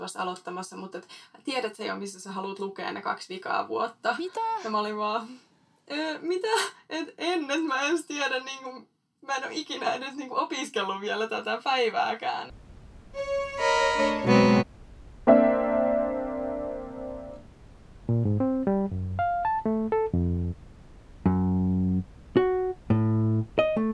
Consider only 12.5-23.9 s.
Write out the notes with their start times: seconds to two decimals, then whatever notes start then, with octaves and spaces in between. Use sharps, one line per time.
13.17 C#5
13.59 A#4 D#5 B5
13.95 A3 D4 C#5
14.24 B2 F#3 G#3 B3 C4
15.27 A#3 C4 D4 E5
18.09 A#2
18.25 G#2
18.40 C4
18.67 G3
18.91 F#2
19.19 F5
19.45 A5
19.66 A3
19.92 A4
20.14 F2
21.26 F#2
22.37 F#4
22.90 A2
23.59 D#5
23.76 A3